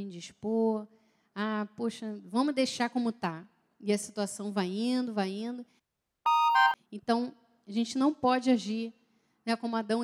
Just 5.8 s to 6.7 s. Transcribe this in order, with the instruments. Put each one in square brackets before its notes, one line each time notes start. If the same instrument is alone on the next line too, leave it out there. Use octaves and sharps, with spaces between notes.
[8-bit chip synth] A#5 [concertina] D#6
[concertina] G5 C6